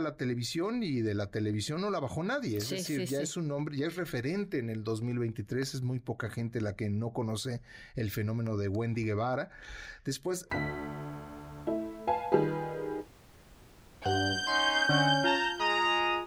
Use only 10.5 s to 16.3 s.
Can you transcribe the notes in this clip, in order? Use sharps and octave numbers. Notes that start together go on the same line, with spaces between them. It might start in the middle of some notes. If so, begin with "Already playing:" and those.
D2 B6
A3 E4
B4 F5 G#5 A5
D#3 G3 F4 G#4 B4
G2 F#5 G6
C#4 D#4 C6
D3 C4 C#4 D#4 F#5
F4 A5 A#5
G#3 A#5 D#6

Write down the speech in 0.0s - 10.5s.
la televisión y de la televisión no la bajó nadie. Es Sí, decir, sí, ya sí. es un nombre, ya es referente en el 2023. Es muy poca gente la que no conoce el fenómeno de Wendy Guevara. Después